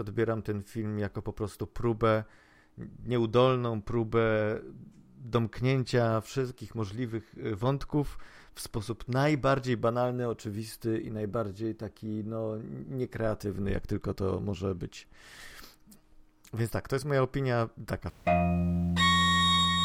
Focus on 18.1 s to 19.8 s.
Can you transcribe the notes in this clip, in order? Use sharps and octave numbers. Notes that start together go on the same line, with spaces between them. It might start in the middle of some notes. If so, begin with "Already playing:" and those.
F2 D#5 F5
C#6 A#6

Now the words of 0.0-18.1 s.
odbieram ten film jako po prostu próbę, nieudolną próbę domknięcia wszystkich możliwych y, wątków w sposób najbardziej banalny, oczywisty i najbardziej taki no niekreatywny, jak tylko to może być. Więc tak, to jest moja opinia taka